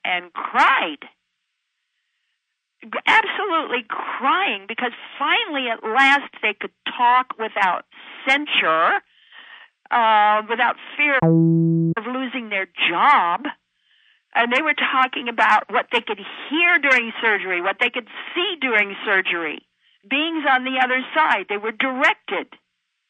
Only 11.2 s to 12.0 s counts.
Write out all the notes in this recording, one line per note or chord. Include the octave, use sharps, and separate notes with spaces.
E3